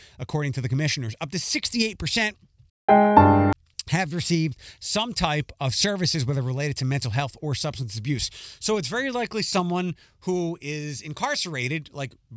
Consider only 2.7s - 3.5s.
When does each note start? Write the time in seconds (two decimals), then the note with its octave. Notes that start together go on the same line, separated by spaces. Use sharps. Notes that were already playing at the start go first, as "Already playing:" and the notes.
2.88 G#3 G5
3.16 G2 A5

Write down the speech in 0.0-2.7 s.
according to the commissioners. Up to 68%